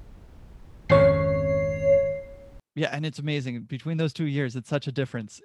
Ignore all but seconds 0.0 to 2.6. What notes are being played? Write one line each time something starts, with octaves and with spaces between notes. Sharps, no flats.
G#1 F2 C#3 C#5 C7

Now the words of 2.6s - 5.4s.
yeah, and it's amazing between those two years. It's such a difference.